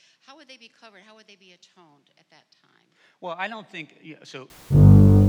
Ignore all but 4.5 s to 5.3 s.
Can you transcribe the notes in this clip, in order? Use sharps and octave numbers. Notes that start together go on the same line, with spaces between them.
G1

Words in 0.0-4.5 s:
how would they be covered? How would they be atoned at that time? Well, I don't think yeah, so.